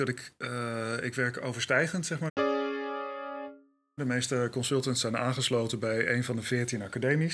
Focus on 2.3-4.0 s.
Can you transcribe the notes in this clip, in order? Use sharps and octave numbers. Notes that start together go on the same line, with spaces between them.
C#4 G#4 D5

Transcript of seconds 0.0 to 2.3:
Dat ik, eh, ik werk overstijgend, zeg maar.